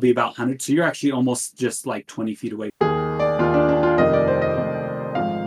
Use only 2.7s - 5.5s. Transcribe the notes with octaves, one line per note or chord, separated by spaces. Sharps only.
D#2 D#3 G#4
D5
D#2 D#3 F4
D4
D4
F4
F1 F2 D#3 D#5
D5
C5
D#5
F1 F2 D#3
G#1 G#2 F3 F5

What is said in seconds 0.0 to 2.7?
be about 100. So you're actually almost just like 20 feet away